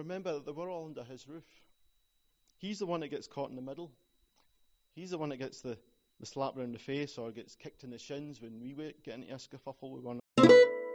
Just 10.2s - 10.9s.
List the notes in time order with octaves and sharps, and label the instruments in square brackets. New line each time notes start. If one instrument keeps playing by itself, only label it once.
[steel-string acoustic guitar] C4
E4
B4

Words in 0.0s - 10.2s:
remember that we're all under his roof, he's the one that gets caught in the middle. He's the one that gets the the slap around the face or gets kicked in the shins when we get into a scuffle with one